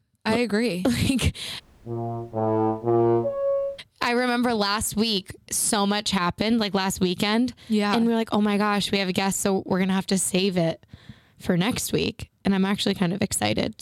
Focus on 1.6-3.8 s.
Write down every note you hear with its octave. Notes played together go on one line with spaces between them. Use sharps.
A#2
A2
A#2
C#5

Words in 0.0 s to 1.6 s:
I agree. Like,